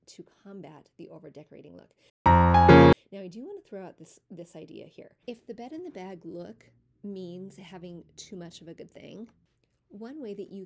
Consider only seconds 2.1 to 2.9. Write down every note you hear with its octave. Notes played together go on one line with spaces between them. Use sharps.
F2 A#5
G#5
C#3 F3 A#3 C#4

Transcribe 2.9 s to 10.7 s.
Now, I do want to throw out this this idea here. If the bed in the bag look means having too much of a good thing, one way that you